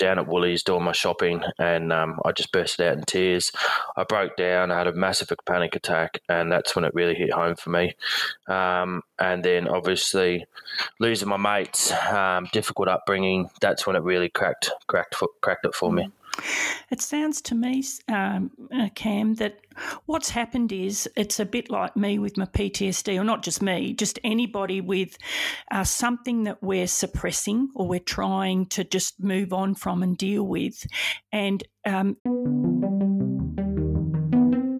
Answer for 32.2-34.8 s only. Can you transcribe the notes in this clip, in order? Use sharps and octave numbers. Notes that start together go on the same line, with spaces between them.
B3
D3
F3
G3
G3
C3
D#2
G3
D#3
F2
D#3
B3
C4